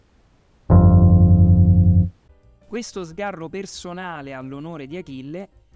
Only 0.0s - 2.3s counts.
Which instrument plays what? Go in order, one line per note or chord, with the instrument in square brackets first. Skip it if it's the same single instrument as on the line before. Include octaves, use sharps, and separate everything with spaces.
[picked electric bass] G1 F2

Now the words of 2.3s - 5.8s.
Questo sgarro personale all'onore di Achille